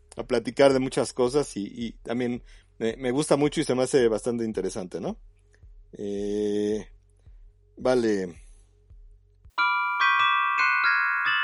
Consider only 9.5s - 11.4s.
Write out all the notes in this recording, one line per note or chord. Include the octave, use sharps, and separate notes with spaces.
B5 D6 F6 D7
C#6 D6 G6 B6 D#7 G7
D6 B6 E7
C6 F#6 C7 C#7 D#7 E7
F6 G#6 A#6
D6 D#6 A6 E7 F#7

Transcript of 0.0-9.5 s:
a platicar de muchas cosas y, y también me, gusta mucho y se me hace bastante interesante, ¿no? Eh, vale.